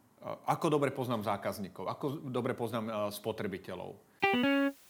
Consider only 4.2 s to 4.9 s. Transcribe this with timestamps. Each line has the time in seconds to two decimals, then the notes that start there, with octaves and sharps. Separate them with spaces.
4.24 G4
4.33 B3
4.43 C#4